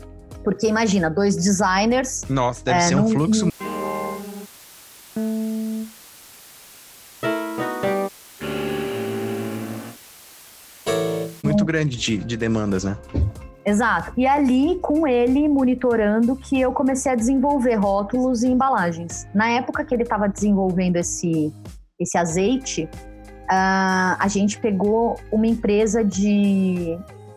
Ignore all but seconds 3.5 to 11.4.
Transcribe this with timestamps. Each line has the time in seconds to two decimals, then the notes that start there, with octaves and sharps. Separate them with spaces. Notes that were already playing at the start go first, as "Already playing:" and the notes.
3.61 D#2 G3 G#3 C6
5.16 A3
7.23 A3 E4 A#4 E5
7.58 B3 D#4 F#4
7.83 G3 G4
8.42 D2 A#2 C#4 D4 G4
8.95 A2
10.87 A1 D3 A#4 C#5 D5 E5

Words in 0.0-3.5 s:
Porque imagina, dois designers. Nossa, deve é, ser um num, fluxo num...